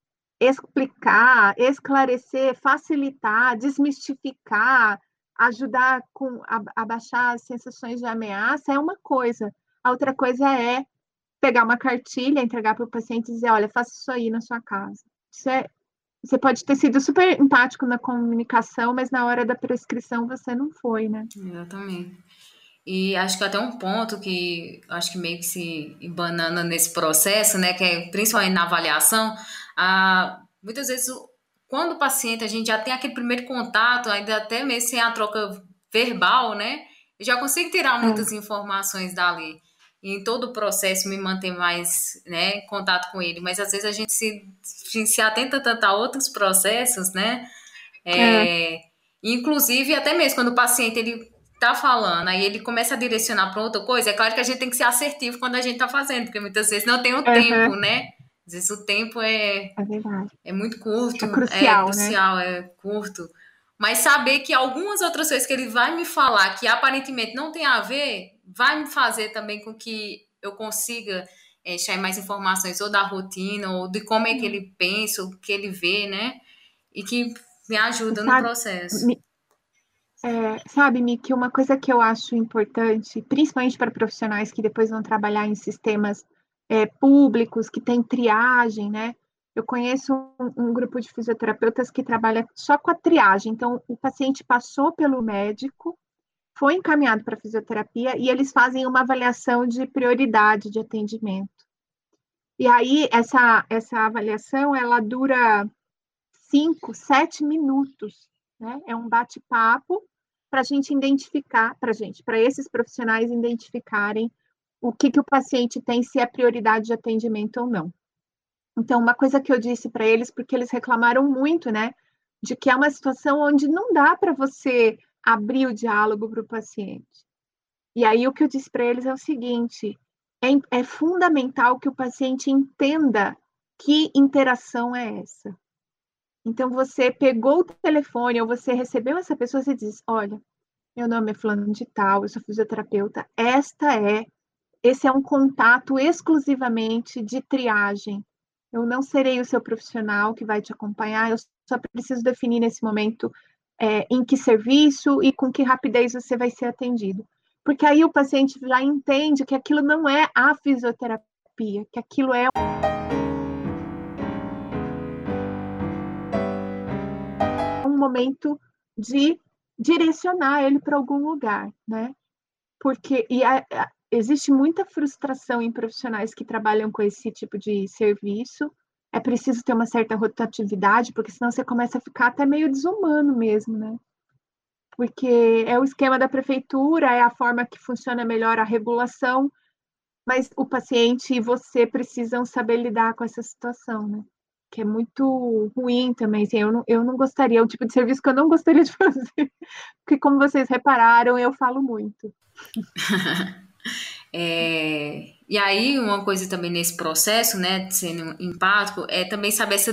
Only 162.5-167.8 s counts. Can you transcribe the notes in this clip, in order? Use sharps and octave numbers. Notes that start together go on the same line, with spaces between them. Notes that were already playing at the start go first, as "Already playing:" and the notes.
E1 D#2 D#3 G#3 G5 A#5
D#5 G5
D#2 C#3 G#3 C#4 A#4
G1 G2 E3
A#1 G#2 G3 C#4
E2 C#3 G#3 B3
G1 G2 G3 B3
G1 G2 E3
G2 G3 B3 C#5 E5
C#2 C#3 G3
G1 G2 G3 B3 D#5 G5
E5 G#5